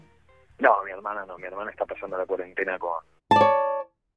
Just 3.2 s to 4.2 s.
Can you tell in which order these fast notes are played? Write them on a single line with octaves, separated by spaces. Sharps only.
A5 D5 C#5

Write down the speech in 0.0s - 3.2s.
No, mi hermana no, mi hermana está pasando la cuarentena con,